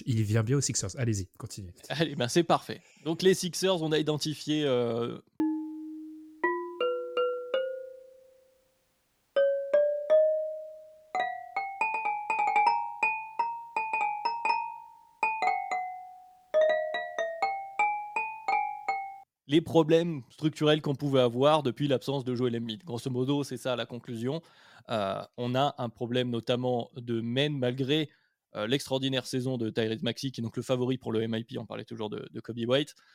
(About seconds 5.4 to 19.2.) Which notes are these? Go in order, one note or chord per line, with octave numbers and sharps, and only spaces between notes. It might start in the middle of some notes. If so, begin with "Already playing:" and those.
Already playing: D#4
F4
B4
B4
C5
C#5
D5
D#5
F#5
F5
G5
A5
A5
G#5
A5
G#5
G5
G#5
A#5
A5
A#5
A5
A5
G#5
A#5
A5
A#5
A5
F#5
G5
F#5
D#5
E5
F5
F5
E5
G5
G#5
A5
G5
G#5
G5